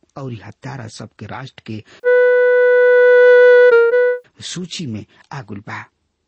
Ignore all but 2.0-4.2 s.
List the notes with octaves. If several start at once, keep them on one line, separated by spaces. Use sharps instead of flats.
B4
A#4
B4